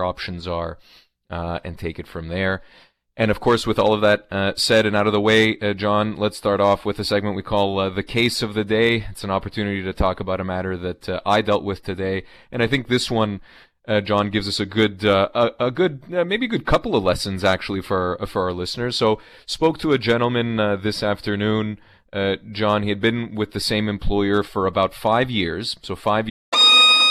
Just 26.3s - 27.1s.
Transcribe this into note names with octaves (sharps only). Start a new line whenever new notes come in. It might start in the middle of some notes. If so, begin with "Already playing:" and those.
D#6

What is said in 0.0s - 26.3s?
options are, uh, and take it from there. And of course, with all of that uh, said and out of the way, uh, John, let's start off with a segment we call uh, the case of the day. It's an opportunity to talk about a matter that uh, I dealt with today, and I think this one, uh, John, gives us a good, uh, a, a, good, maybe a good couple of lessons actually for for our listeners. So, spoke to a gentleman this afternoon. John, he had been with the same employer for about five years, so five